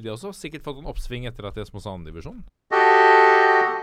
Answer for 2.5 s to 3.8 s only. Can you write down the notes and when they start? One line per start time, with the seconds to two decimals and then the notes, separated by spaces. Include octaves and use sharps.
2.72 F#4 G4 A4 D#5